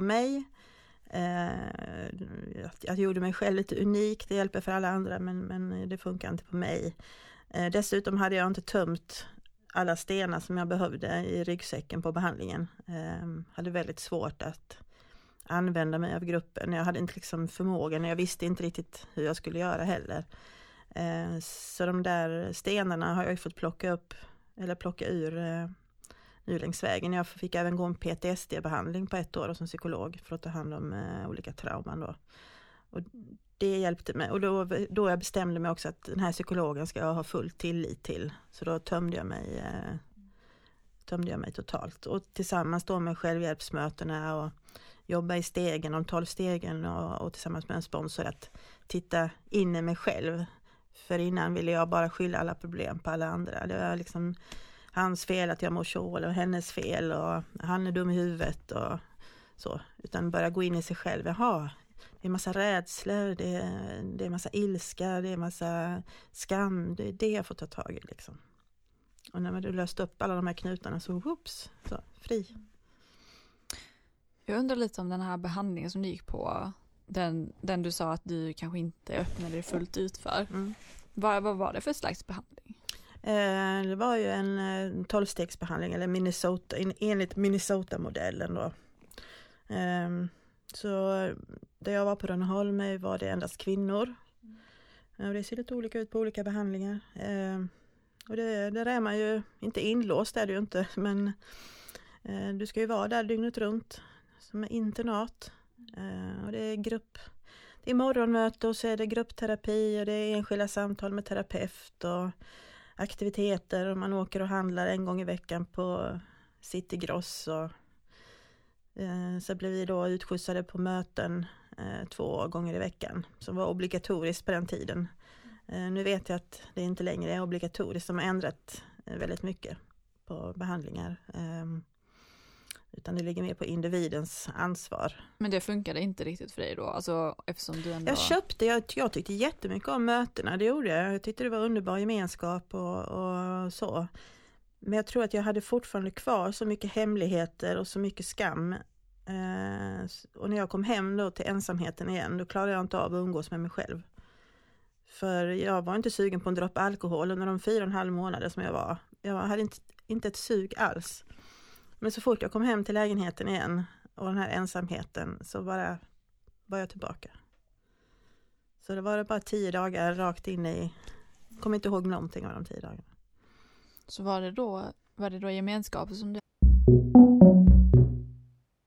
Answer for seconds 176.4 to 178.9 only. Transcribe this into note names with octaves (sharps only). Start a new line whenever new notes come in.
B1
B2
B3
F#3
B1
B2